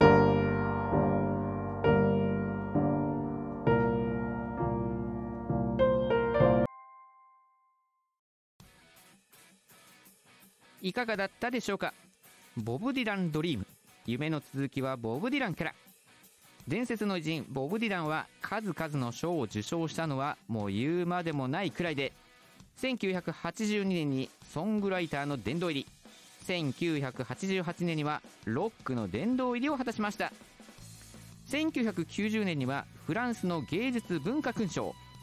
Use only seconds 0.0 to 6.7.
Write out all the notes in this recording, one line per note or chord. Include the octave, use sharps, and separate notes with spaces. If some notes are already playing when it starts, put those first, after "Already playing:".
G1 G2 D3 G3 A#3 A#4
G1 G2 D3 G3 A#3
G1 G2 D3 G3 A#3 A#4
G1 G2 D3 G3 A#3
C2 A#2 A#3 A#4
C2 A#2 A#3
C2 A#2 A#3
C5
A#4
D5
C2 A#2 A#3 C5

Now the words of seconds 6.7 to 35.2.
いかがだったでしょうか？ボブ・ディラン・ドリーム。夢の続きはボブ・ディランから。伝説の偉人ボブ・ディランは数々の賞を受賞したのはもう言うまでもないくらいで 1982年にソングライターの殿堂入り。1988年にはロックの殿堂入りを果たしました。1990年にはフランスの芸術文化勲章。